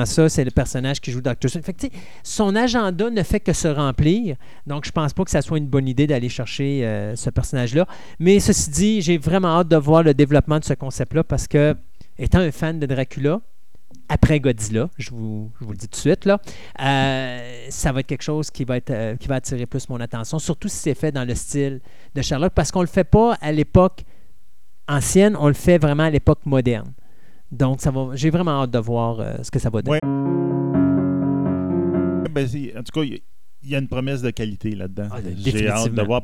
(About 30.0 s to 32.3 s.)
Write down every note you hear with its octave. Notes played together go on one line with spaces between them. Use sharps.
C#3
F3
C#3
F#2
F#2
C#3
F#2
F3
F#2